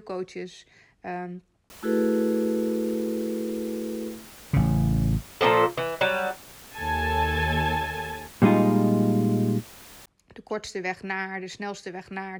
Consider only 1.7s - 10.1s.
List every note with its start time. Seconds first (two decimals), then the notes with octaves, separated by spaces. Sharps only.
1.83 A3 E4 F#4 G#4 A4 B4
4.53 A1 C#3
5.41 A#2 D3 F3 A4
5.77 E3
6.01 F#3 G3
6.76 D#2 A4 G#5 A5 G#6 A6
8.42 A#2 G3 G#3 D#4 F4